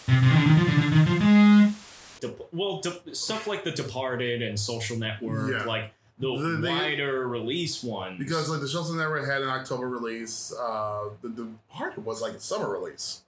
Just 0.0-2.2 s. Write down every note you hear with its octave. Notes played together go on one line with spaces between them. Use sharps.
C3
C3
D#3
D3
D#3
F3
D3
D3
D#3
F3
G#3